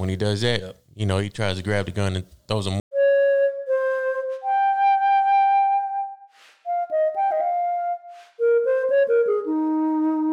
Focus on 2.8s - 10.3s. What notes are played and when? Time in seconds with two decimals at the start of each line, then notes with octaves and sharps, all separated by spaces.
2.93 C#5
3.68 C5
4.43 G5
6.67 F5
6.91 D#5
7.16 G5
7.32 D#5
7.41 F5
8.40 A#4
8.65 C5
8.90 C#5
9.08 A#4
9.27 G#4
9.46 D#4